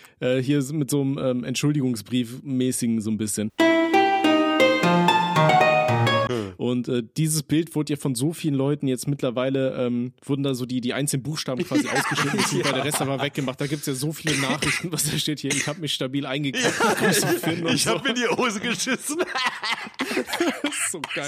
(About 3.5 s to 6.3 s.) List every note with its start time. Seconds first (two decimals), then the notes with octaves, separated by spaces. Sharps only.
3.60 E4
3.94 G4
4.24 D#4
4.60 C5
4.83 F3
5.08 A5
5.36 D#3
5.49 F#5
5.61 D#5
5.88 A#2
6.07 C#5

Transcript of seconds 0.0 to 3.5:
Mhm. Äh, hier mit so einem ähm, Entschuldigungsbrief mäßigen so ein bisschen.